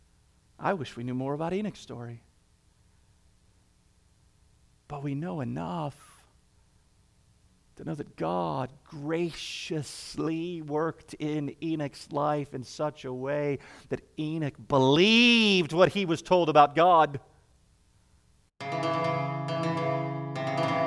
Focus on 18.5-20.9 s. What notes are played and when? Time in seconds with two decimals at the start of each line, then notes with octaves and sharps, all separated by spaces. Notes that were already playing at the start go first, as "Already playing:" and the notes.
18.60 C#3
18.72 E3
18.83 E3
18.93 C#3
19.04 C#3
19.48 E3
19.63 E3
19.77 C#3
20.35 C3
20.47 C#3
20.57 E3
20.63 C3
20.68 C#3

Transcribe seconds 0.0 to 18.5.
I wish we knew more about Enoch's story. But we know enough to know that God graciously worked in Enoch's life in such a way that Enoch believed what he was told about God.